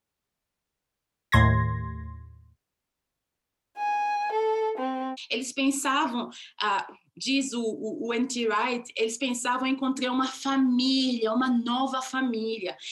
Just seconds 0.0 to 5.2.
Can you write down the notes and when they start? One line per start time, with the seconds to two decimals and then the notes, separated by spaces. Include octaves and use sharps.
1.32 D#2 A2 C6 G#6 A#6
3.77 G#5
4.32 A4
4.78 C4